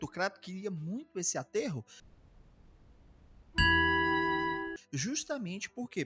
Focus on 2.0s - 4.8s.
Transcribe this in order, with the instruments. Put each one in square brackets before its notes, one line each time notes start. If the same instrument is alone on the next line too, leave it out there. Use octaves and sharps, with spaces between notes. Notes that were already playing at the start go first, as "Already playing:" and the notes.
[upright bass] E2 D3 [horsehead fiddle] E4 G4 [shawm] B5 [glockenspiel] G#6 F7 F#7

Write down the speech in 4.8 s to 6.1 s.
justamente por quê?